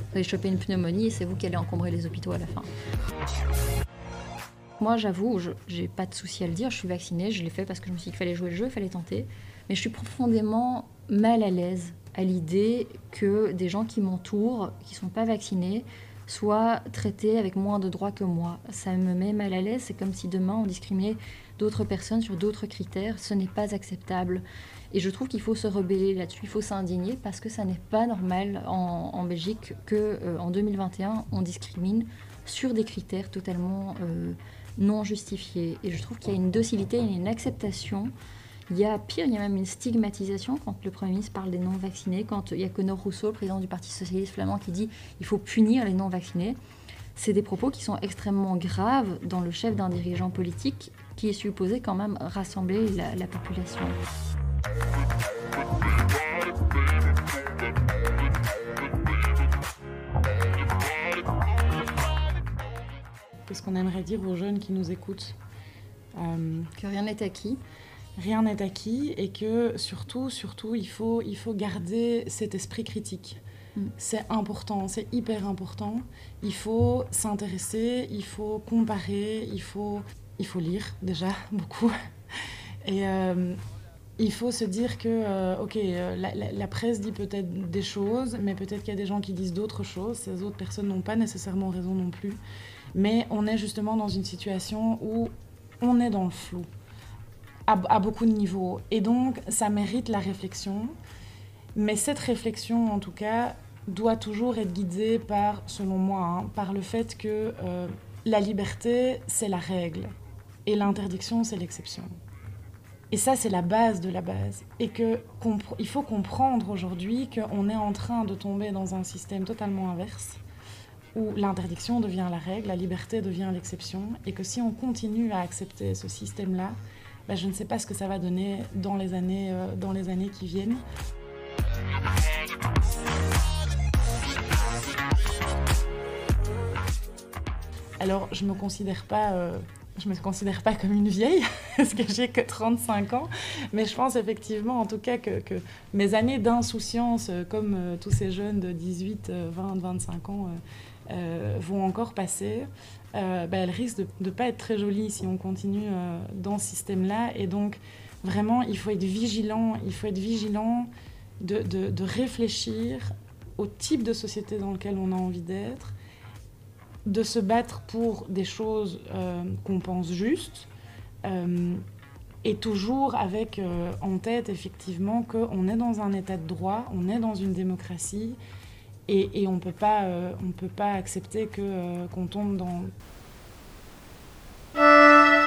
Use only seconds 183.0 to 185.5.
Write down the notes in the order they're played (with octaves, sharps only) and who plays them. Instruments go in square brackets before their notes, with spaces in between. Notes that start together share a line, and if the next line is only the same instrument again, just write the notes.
[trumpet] D4 [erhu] E5